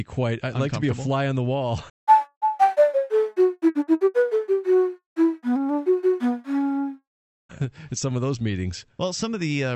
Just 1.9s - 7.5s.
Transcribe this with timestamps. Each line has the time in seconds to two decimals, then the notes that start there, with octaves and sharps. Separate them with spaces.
2.08 A5
2.42 A5
2.60 G5
2.77 D5
2.94 C#5
3.11 A4
3.37 F#4
3.63 E4
3.76 D4
3.88 E4
4.01 G4
4.15 B4
4.32 A4
4.48 G4
4.66 F#4
5.17 E4
5.44 B3
5.56 C#4
5.69 D4
5.86 F#4
6.03 F#4
6.21 B3
6.46 C#4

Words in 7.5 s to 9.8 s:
at some of those meetings. Well, some of the uh,